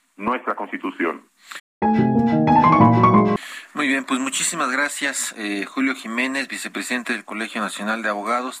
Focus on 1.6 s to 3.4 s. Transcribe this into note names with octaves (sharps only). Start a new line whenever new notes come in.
A3 G#5
C3
A#3
D#3
B3 G#5
A5
E3 C6
C#6
A#2 B5
F#3
C#6
G#3 C6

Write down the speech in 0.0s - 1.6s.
nuestra constitución.